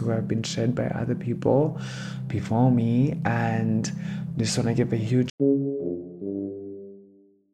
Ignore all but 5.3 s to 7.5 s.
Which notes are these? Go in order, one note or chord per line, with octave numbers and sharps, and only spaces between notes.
C#3
F2
G2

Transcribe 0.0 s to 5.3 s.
who have been shared by other people before me, and just want to give a huge